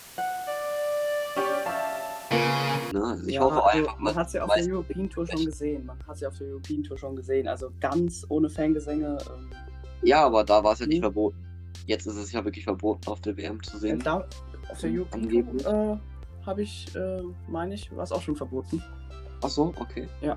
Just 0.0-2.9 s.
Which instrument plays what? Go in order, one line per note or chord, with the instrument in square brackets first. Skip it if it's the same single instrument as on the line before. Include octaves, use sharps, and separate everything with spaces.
[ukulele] F#5
[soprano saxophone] D5
[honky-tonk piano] C#4 G4 [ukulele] C#5
[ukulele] E5 F5 [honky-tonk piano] A5
[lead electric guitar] C#3 [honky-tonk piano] A#3 B4 [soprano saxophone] F4